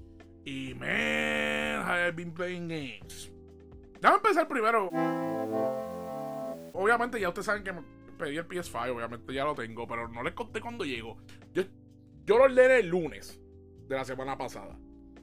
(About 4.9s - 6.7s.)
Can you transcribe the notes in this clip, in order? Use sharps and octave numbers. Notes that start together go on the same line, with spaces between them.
E3 C4 E4
A2
C3 A3 C4
F2
D3
E2